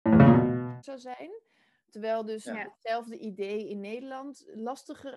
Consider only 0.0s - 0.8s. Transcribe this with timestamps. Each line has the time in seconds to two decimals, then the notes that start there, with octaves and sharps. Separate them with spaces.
0.06 A2
0.13 E2
0.20 C#3
0.27 A#2
0.34 B2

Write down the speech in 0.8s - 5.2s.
zou zijn. Terwijl dus hetzelfde idee in Nederland lastiger,